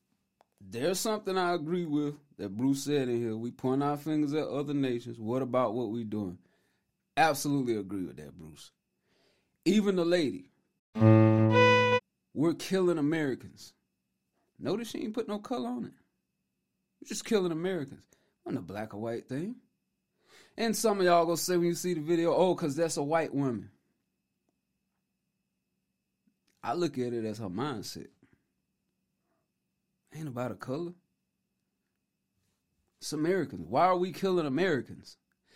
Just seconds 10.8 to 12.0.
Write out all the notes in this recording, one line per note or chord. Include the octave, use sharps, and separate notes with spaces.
A2
B4